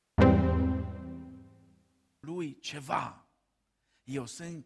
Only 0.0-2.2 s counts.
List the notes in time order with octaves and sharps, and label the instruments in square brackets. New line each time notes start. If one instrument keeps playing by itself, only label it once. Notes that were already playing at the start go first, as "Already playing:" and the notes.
[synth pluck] E2 G#2 E3 G3 C4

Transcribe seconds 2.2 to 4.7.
Lui ceva, eu sunt